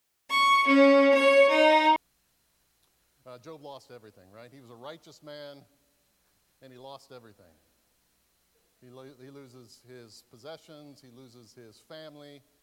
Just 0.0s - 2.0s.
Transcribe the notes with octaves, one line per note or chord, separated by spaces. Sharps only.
C#6
C#4
C#5
D#4